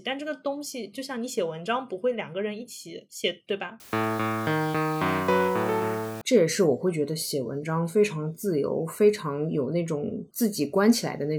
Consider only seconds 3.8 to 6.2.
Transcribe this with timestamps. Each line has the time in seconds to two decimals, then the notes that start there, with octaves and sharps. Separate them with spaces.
3.93 A2
4.19 A2
4.47 D#3
4.74 D#3
5.01 F#2
5.28 F#3 B4
5.55 A2
5.69 A4
5.82 A2